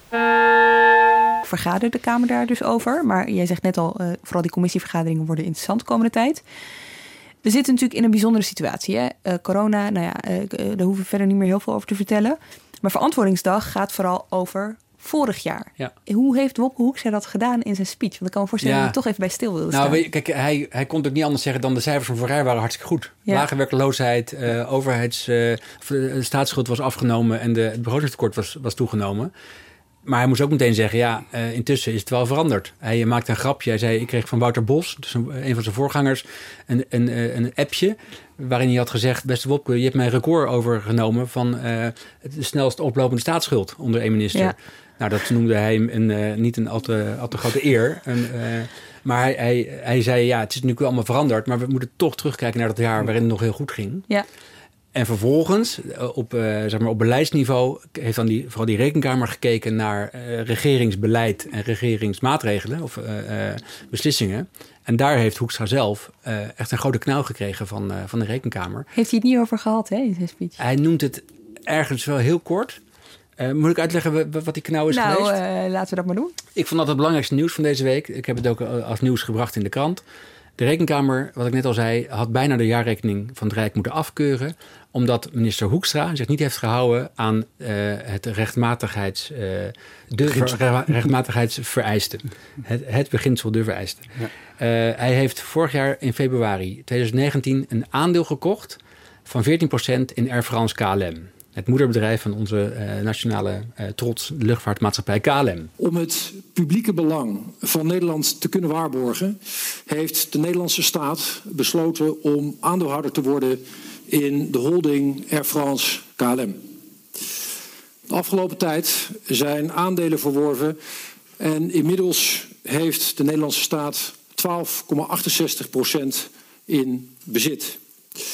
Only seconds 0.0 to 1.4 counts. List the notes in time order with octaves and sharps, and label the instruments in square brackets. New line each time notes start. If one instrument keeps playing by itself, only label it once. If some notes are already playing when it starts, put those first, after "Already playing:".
[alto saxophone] A#3 [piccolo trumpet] A5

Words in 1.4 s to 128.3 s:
vergadert de Kamer daar dus over. Maar jij zegt net al, uh, vooral die commissievergaderingen worden interessant de komende tijd. We zitten natuurlijk in een bijzondere situatie. Hè? corona, nou ja, daar hoeven we verder niet meer heel veel over te vertellen. Maar Verantwoordingsdag gaat vooral over vorig jaar. Ja. Hoe heeft Wopke Hoekstra dat gedaan in zijn speech? Want ik kan me voorstellen ja. dat hij toch even bij stil wilde nou, staan. Je, kijk, hij, hij kon ook niet anders zeggen dan de cijfers van vorig jaar waren hartstikke goed. Ja. Lage werkloosheid, uh, overheids, uh, staatsschuld was afgenomen en de, het begrotingstekort was, was toegenomen. Maar hij moest ook meteen zeggen, ja, uh, intussen is het wel veranderd. Hij maakte een grapje. Hij zei, ik kreeg van Wouter Bos, dus een, een van zijn voorgangers, een, een, een appje... waarin hij had gezegd, beste Wopke, je hebt mijn record overgenomen... van uh, de snelst oplopende staatsschuld onder één minister. Ja. Nou, dat noemde hij een, uh, niet een al te, al te grote eer. En, maar hij, hij, hij zei, ja, het is nu allemaal veranderd... maar we moeten toch terugkijken naar dat jaar waarin het nog heel goed ging. Ja. En vervolgens, op, uh, zeg maar op beleidsniveau, heeft dan die, vooral die rekenkamer gekeken naar uh, regeringsbeleid en regeringsmaatregelen of uh, beslissingen. En daar heeft Hoekstra zelf echt een grote knauw gekregen van, van de rekenkamer. Heeft hij het niet over gehad hè, in zijn speech? Hij noemt het ergens wel heel kort. Moet ik uitleggen wat die knauw is nou, geweest? Nou, laten we dat maar doen. Ik vond dat het belangrijkste nieuws van deze week. Ik heb het ook als nieuws gebracht in de krant. De Rekenkamer, wat ik net al zei, had bijna de jaarrekening van het Rijk moeten afkeuren. Omdat minister Hoekstra zich niet heeft gehouden aan uh, het rechtmatigheids, uh, de ver, rechtmatigheidsvereisten. Het, het beginsel de vereisten. Ja. Uh, hij heeft vorig jaar in februari 2019 een aandeel gekocht van 14% in Air France KLM het moederbedrijf van onze uh, nationale uh, trots luchtvaartmaatschappij KLM. Om het publieke belang van Nederland te kunnen waarborgen, heeft de Nederlandse staat besloten om aandeelhouder te worden in de holding Air France KLM. De afgelopen tijd zijn aandelen verworven en inmiddels heeft de Nederlandse staat 12,68 procent in bezit.